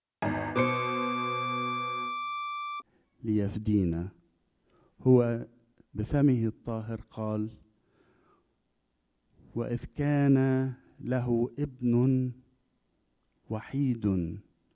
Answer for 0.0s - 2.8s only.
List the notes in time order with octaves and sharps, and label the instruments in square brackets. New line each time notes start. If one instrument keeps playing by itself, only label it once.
[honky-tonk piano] G#1 E2
[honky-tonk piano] B2 C5 C#7 [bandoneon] D6